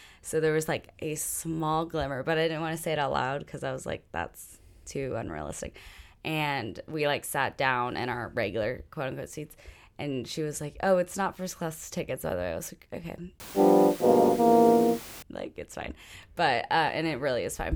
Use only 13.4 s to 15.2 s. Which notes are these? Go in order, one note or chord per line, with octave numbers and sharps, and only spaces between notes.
F3 G3 B3 D4
G2 B2 F3 G#3 A#3
A#1 E2 A#3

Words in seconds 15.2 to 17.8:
like it's fine," but uh, and it really is fine.